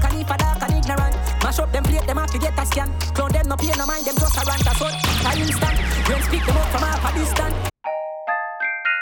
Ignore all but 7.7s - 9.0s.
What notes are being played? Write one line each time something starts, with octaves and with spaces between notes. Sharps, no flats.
D#5 G5 G#5 A#5
F5 A5 D#6 G#6 A6
G6 C7 D7
F6 F#6 A#6 C7 D#7 F7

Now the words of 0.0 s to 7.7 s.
And if a dark and ignorant, mash up them plate, them have to get a scan. Clown them no pay no mind, them just a rant. That's what I instant. When speak them up from half a distance.